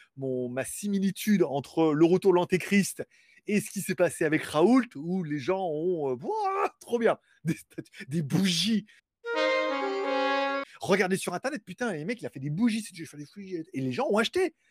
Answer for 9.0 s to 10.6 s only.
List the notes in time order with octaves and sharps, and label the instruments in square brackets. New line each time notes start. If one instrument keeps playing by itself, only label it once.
[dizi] A#4
[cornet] D#4 [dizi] C5
[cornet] C#4
[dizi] G4
[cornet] C#4 [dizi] C5
[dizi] C#5